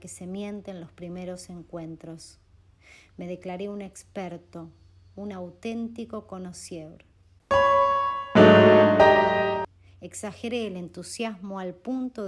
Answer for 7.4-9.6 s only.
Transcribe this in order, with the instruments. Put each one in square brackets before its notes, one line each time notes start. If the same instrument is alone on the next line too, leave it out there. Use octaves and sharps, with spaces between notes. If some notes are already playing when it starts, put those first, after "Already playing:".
[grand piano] C#5 B5
G#2 F#3 A3 D4 D#4
G4 D#5 A#5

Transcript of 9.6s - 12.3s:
Exageré el entusiasmo al punto